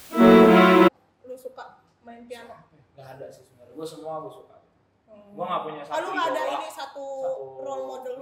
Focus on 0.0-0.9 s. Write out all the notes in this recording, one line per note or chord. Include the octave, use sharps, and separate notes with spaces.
F#3 A3 A#3 E4
F#3 E4 F4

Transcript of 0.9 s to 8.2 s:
lu suka main piano? nggak ada sih sebenarnya gue semua gue suka Hmm. gue nggak punya Oh, satu lu nggak ada ini satu, satu role model lu?